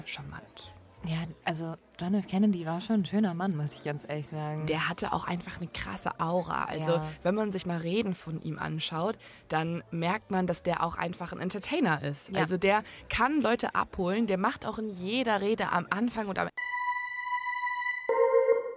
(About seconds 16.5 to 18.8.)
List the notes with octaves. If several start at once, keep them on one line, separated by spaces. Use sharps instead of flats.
B5
A#4 C5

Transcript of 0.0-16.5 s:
charmant. Ja, also John F. Kennedy war schon ein schöner Mann, muss ich ganz ehrlich sagen. Der hatte auch einfach eine krasse Aura. Also Ja. wenn man sich mal Reden von ihm anschaut, dann merkt man, dass der auch einfach ein Entertainer ist. Ja. Also der kann Leute abholen, der macht auch in jeder Rede am Anfang und am